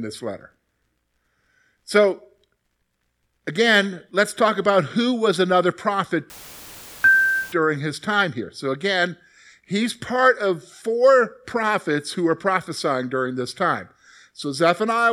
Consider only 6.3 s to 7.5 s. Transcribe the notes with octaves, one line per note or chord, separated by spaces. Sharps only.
G6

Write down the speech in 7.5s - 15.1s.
during his time here. So again, he's part of four prophets who were prophesying during this time. So Zephaniah